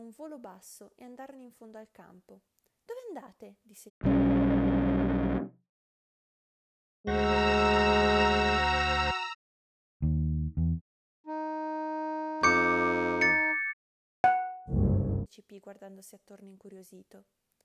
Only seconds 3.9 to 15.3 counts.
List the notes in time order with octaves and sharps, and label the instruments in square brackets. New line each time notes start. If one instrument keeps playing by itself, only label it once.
[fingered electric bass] B1 G3 C#4
[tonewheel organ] D2 C5 A#6 [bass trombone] G#3 [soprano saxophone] F#4 [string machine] A#5 E6
[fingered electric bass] D#2
E2
[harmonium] D#4
[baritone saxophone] F2 [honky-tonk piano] D6 [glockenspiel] G6 C#7
[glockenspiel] A6 C#7
[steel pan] F#5
[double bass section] F#1 C2 G2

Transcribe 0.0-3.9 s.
un volo basso e andarono in fondo al campo. Dove andate? disse